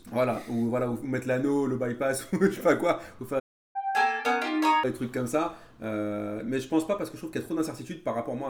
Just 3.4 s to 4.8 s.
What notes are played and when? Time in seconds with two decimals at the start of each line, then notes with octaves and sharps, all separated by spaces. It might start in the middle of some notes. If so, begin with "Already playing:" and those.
3.75 G5
3.95 A#3 A4 G#5
4.25 B3 C#4 A#4
4.41 D#4 F4 G4
4.62 C#5 A#5 D#6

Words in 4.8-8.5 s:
des trucs comme ça. Euh, mais je pense pas parce que je trouve qu'il y a trop d'incertitudes par rapport à moi.